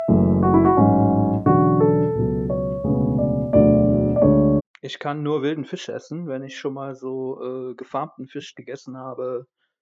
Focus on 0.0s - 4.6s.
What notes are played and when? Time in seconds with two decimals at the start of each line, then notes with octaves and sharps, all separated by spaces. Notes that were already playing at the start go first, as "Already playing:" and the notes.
Already playing: E5
0.08 F#1 F#2 E3 A3
0.43 F#4
0.54 E4
0.65 F#4
0.77 A1 G#2 F#3 C#4
1.46 E1 E2 D3 F#3 C#4 F#4
1.80 A4
2.15 C#2 B2 F#3
2.50 C#5
2.84 E1 D2 C#3 G#3 B3
3.18 D5
3.53 E1 D2 D3 F#3 A3 D5
4.16 D5
4.22 D2 D3 G#3 C#5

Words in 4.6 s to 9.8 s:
ich kann nur wilden Fisch essen. Wenn ich schon mal so äh, gefarmten Fisch gegessen habe,